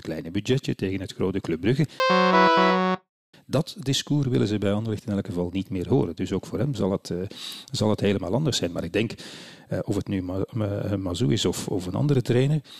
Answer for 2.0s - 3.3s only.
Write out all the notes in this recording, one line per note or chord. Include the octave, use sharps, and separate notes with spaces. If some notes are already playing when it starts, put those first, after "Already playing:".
Already playing: C5
F#3
E4 B4
F#3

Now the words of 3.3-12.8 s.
Dat discours willen ze bij Anderlecht in elk geval niet meer horen. Dus ook voor hem zal het, zal het helemaal anders zijn. Maar ik denk, of het nu Mazou is of, of een andere trainer,